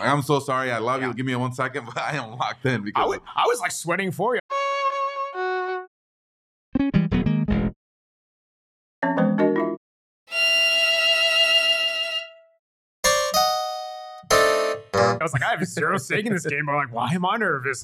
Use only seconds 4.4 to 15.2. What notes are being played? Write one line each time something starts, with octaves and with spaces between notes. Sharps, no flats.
C#5
C#5
F#4
C4 C#4
E3 G3 G#3
D#1 F#3 B3
D#3 G#3 A#3
E1 A1 G#3
F3 C4 C#4 C#5 E5
E3 F3 G#3 B3 C5
D4 F#4 A#4 D#5
E4 F4 E5
E5 F6
C5 D5 A#5 C6 C#6
D#5 F#5
A3 C4 D4 D#4 A4
G2 A#2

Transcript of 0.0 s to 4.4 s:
Like, I'm so sorry. I love you. Give me one second, but I am locked in because I was, I was like sweating for you.